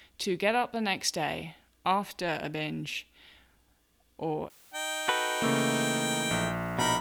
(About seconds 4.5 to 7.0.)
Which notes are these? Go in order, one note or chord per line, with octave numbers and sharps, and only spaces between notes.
D#4 G5
F#4 A4 B4
C#3 E3 A3 A#3
A#1
B2 D#4 A#4 B5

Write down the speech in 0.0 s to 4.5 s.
to get up the next day after a binge or